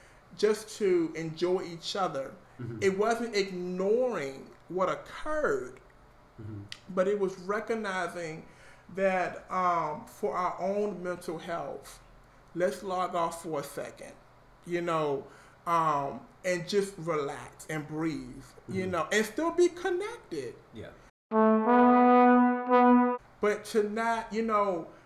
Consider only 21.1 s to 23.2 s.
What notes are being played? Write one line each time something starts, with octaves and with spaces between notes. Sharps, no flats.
A3
B3
B3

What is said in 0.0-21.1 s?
just to enjoy each other. Mhm. It wasn't ignoring what occurred, Mhm. but it was recognizing that um, for our own mental health, let's log off for a second, you know, um, and just relax and breathe, you Mhm. know, and still be connected, Yeah.